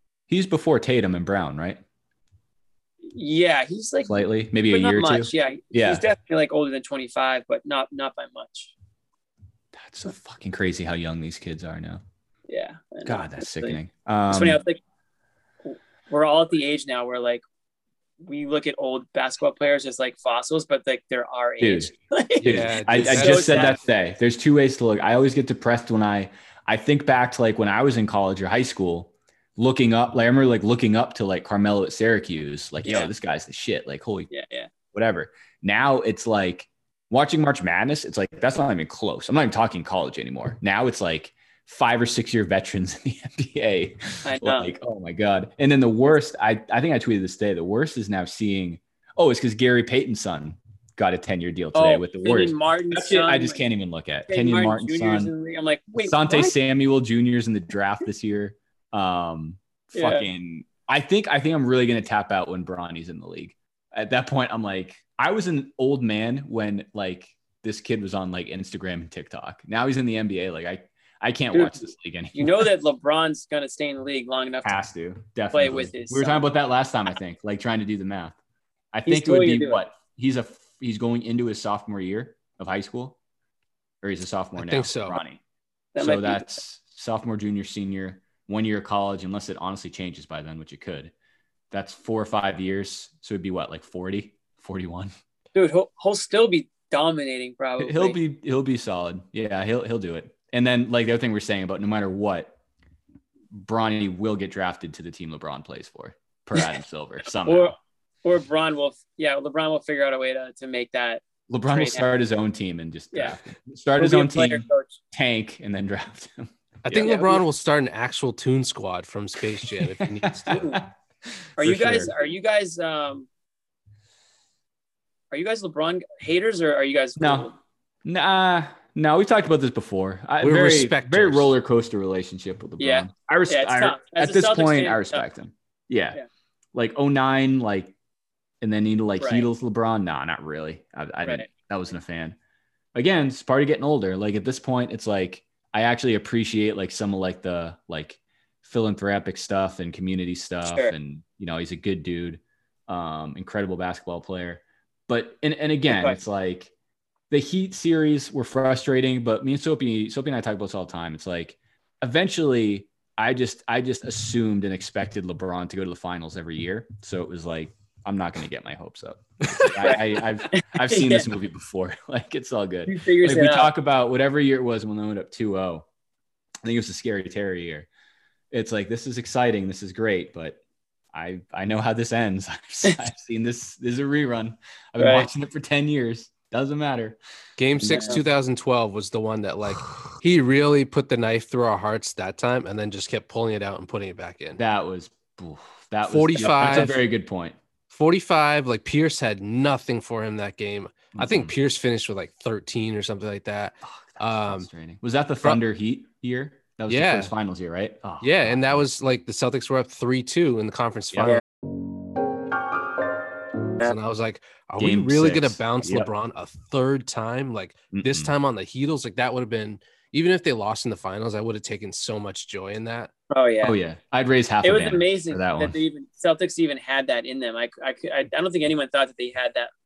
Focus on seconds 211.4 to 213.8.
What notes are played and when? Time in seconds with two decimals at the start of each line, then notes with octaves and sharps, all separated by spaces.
211.63 F#1
212.16 C4 G#4 A#4 C#5 G5
212.52 G5 G#5 C#6 D6 F6 G6
212.72 D6 D#6 F6
212.98 C5 D#5 A6
213.54 A2 F#3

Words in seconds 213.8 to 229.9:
Yeah. And I was like, are Game we really going to bounce Yep. LeBron a third time? Like this Mm-mm. time on the Heatles? Like that would have been, even if they lost in the finals, I would have taken so much joy in that. Oh yeah. Oh yeah, I'd raise half. It a was amazing that, that they even Celtics even had that in them. I, I, I, I don't think anyone thought that they had that